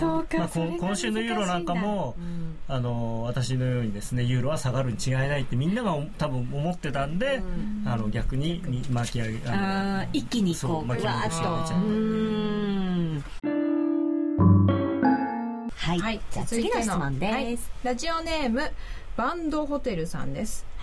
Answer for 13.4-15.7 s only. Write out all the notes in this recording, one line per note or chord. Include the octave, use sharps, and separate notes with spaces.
D4 E4 D5
G2 F3 G3
C#4 E4 G4 C#5
A#3 C4 A4 G#5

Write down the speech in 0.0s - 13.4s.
そうか。まあ、今週のユーロなんかも、あの私のようにですねユーロは下がるに違いないってみんなが多分思ってたんで、あの逆にみ巻き上げあ一気にこう、う巻き戻しーっと。